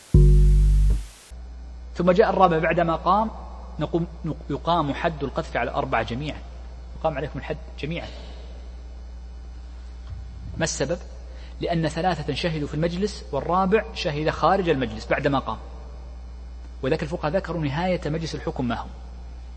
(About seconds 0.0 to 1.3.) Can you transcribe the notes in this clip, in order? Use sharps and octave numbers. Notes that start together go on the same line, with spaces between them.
G1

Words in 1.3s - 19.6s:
ثم جاء الرابع بعدما قام نقوم يقام حد القذف على الأربعة جميعا. يقام عليكم الحد جميعا. ما السبب؟ لأن ثلاثة شهدوا في المجلس والرابع شهد خارج المجلس بعدما قام. وذلك الفقهاء ذكروا نهاية مجلس الحكم ما هو.